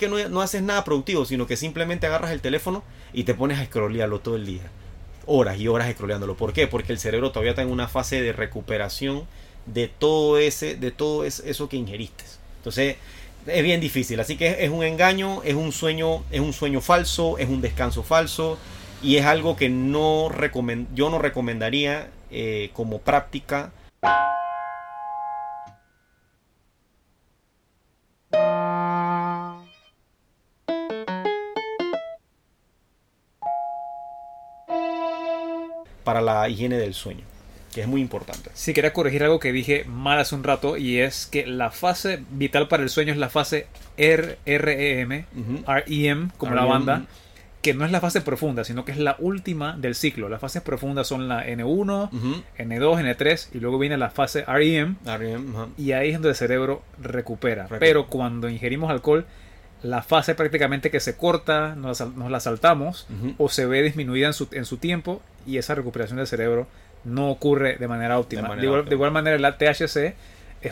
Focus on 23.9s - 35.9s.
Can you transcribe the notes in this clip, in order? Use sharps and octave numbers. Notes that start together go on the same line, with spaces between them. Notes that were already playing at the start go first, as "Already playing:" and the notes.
F5 G#5 C6 F#6
F3 D#5
E4
A3
F#3
G#4
A4
F4
E5
F5 G#5
E4 F5